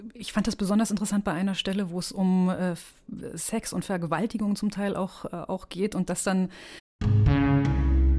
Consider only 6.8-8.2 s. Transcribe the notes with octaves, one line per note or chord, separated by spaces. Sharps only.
G#2 C3
C#3
C2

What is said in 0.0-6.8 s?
ich fand das besonders interessant bei einer Stelle, wo es um äh, Sex und Vergewaltigung zum Teil auch, äh, auch geht und dass dann